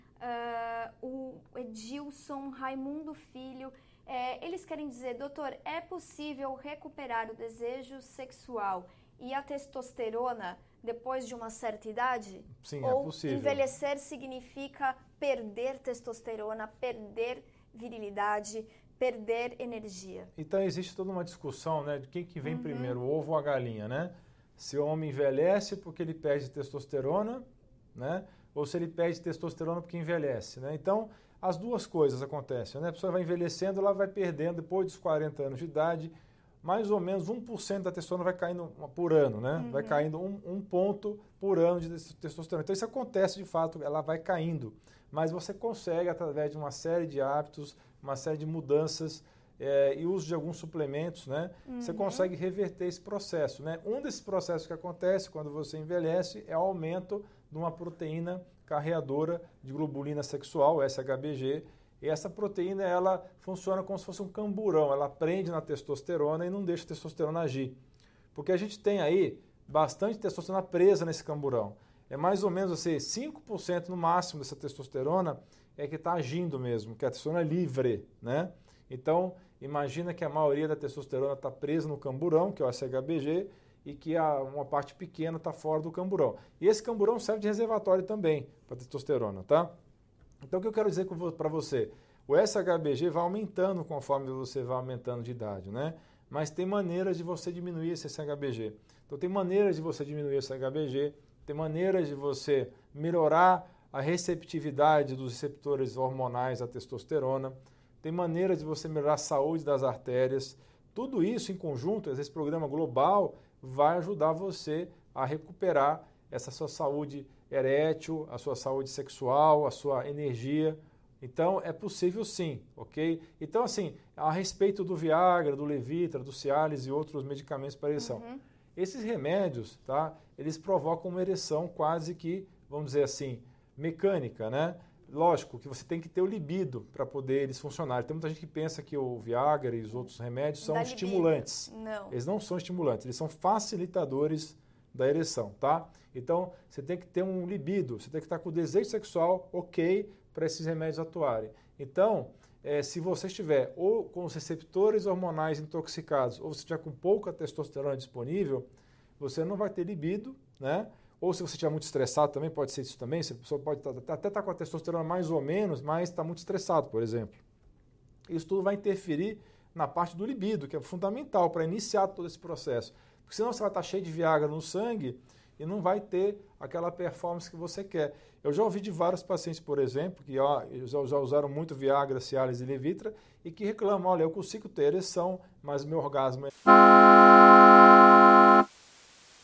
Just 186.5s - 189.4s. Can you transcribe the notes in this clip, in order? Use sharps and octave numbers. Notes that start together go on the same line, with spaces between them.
G#3 C4 F4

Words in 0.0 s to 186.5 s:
uh, o Edilson, Raimundo Filho. É, eles querem dizer, doutor, é possível recuperar o desejo sexual e a testosterona depois de uma certa idade? Sim, é Ou é possível. envelhecer significa perder testosterona, perder virilidade, perder energia? Então existe toda uma discussão, né, de quem que vem uhum. primeiro, o ovo ou a galinha, né? Se o homem envelhece porque ele perde testosterona, né? Ou se ele perde testosterona porque envelhece, né? Então, as duas coisas acontecem, né? A pessoa vai envelhecendo, ela vai perdendo depois dos 40 anos de idade, mais ou menos 1% da testosterona vai caindo por ano, né? Uhum. Vai caindo um, um, ponto por ano de testosterona. Então, isso acontece de fato, ela vai caindo. Mas você consegue, através de uma série de hábitos, uma série de mudanças, é, e uso de alguns suplementos, né? Uhum. Você consegue reverter esse processo, né? Um desses processos que acontece quando você envelhece é o aumento de uma proteína carreadora de globulina sexual, SHBG, e essa proteína ela funciona como se fosse um camburão, ela prende na testosterona e não deixa a testosterona agir. Porque a gente tem aí bastante testosterona presa nesse camburão. É mais ou menos assim, 5% no máximo dessa testosterona é que está agindo mesmo, que é a testosterona livre, né? Então, imagina que a maioria da testosterona está presa no camburão, que é o SHBG, e que a, uma parte pequena está fora do camburão. E esse camburão serve de reservatório também para testosterona, tá? Então, o que eu quero dizer para você? O SHBG vai aumentando conforme você vai aumentando de idade, né? Mas tem maneiras de você diminuir esse SHBG. Então, tem maneiras de você diminuir esse SHBG, tem maneiras de você melhorar a receptividade dos receptores hormonais à testosterona tem maneiras de você melhorar a saúde das artérias. Tudo isso em conjunto, esse programa global, vai ajudar você a recuperar essa sua saúde erétil, a sua saúde sexual, a sua energia. Então é possível sim, ok? Então, assim, a respeito do Viagra, do Levitra, do Cialis e outros medicamentos para ereção. Uhum. Esses remédios, tá? Eles provocam uma ereção quase que, vamos dizer assim, mecânica, né? Lógico que você tem que ter o libido para poder eles funcionarem. Tem muita gente que pensa que o Viagra e os outros remédios são estimulantes. Não. Eles não são estimulantes, eles são facilitadores da ereção, tá? Então, você tem que ter um libido, você tem que estar com o desejo sexual ok para esses remédios atuarem. Então, é, se você estiver ou com os receptores hormonais intoxicados ou se estiver com pouca testosterona disponível, você não vai ter libido, né? Ou se você estiver muito estressado também, pode ser isso também. A pessoa pode tá, até estar tá com a testosterona mais ou menos, mas está muito estressado, por exemplo. Isso tudo vai interferir na parte do libido, que é fundamental para iniciar todo esse processo. Porque senão você vai estar tá cheio de Viagra no sangue e não vai ter aquela performance que você quer. Eu já ouvi de vários pacientes, por exemplo, que ó, já, já usaram muito Viagra, Cialis e Levitra e que reclamam, olha, eu consigo ter ereção, mas meu orgasmo é